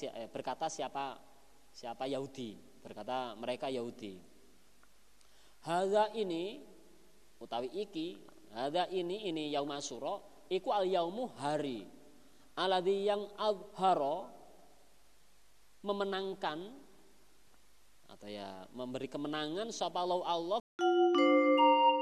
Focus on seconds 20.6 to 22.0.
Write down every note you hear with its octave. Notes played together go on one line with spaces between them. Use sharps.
F4 F#5
D4 C5
A#5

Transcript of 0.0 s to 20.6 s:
eh, berkata siapa siapa Yahudi, berkata mereka Yahudi. Hada ini utawi iki, hada ini ini yaum Asyura iku al yaumu hari. Aladhi yang abharo memenangkan atau ya memberi kemenangan sapa Allah